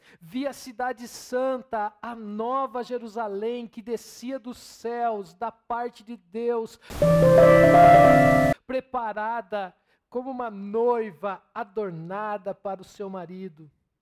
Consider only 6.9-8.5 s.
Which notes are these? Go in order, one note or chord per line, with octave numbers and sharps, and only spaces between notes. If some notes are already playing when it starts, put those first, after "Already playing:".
E3 D5
C3 C5
E5
E4 D5
D4 E5
F5
D3 E5
D5
C4 E5
B2